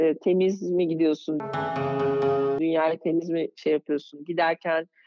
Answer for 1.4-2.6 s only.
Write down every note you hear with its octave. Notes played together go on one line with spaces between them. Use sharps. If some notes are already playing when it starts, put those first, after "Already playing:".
Already playing: C#3 A3
E3
C#3
C#3
C#3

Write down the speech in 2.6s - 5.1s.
Dünyayı temiz mi şey yapıyorsun? Giderken